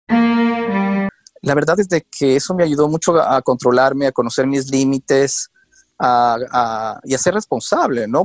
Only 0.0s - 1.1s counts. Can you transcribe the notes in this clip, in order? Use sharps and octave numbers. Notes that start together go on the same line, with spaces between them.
A#3
G3